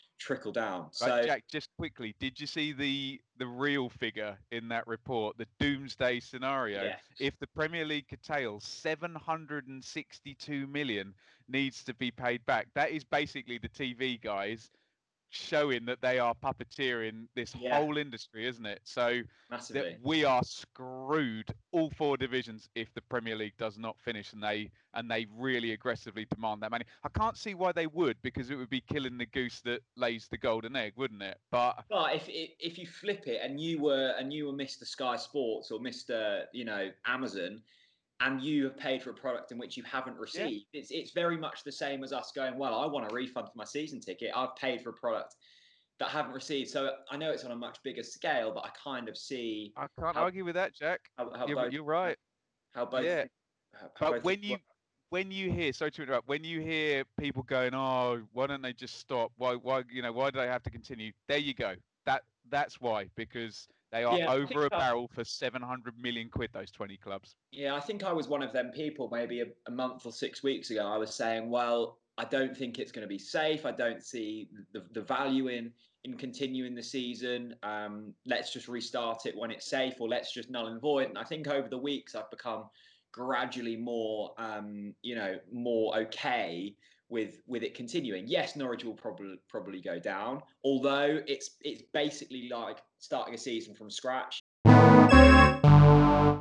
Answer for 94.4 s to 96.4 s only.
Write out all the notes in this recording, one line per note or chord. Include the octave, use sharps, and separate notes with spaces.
A2 D#3 B3
D2 C4 C#5 G#6 E7
G1 D3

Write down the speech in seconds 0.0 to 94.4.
trickle down. So Right, Jack, just quickly, did you see the the real figure in that report, the doomsday scenario? yeah, If the Premier League curtails 762 million needs to be paid back. That is basically the TV guys showing that they are puppeteering this Yeah. whole industry, isn't it? So massively. that we are screwed all four divisions if the Premier League does not finish and they and they really aggressively demand that money. I can't see why they would because it would be killing the goose that lays the golden egg, wouldn't it? But But if, if if you flip it and you were and you were Mr. Sky Sports or Mr. you know Amazon, and you have paid for a product in which you haven't received, it's it's very much the same as us going, well, I want a refund for my season ticket. I've paid for a product that I haven't received. So I know it's on a much bigger scale, but I kind of see I can't How- argue with that, Jack. how, how You're, both you're right. how both Yeah. how- But both when work. you when you hear sorry to interrupt, when you hear people going, "Oh, why don't they just stop? Why why you know why do they have to continue?" There you go. That that's why because they are Yeah, over a that- barrel for 700 million quid. Those 20 clubs. Yeah, I think I was one of them people maybe a, a month or six weeks ago. I was saying, well, I don't think it's going to be safe. I don't see the, the value in in continuing the season. Um, let's just restart it when it's safe, or let's just null and void. And I think over the weeks I've become gradually more, um, you know, more okay with with it continuing. Yes, Norwich will probably probably go down, although it's it's basically like starting a season from scratch.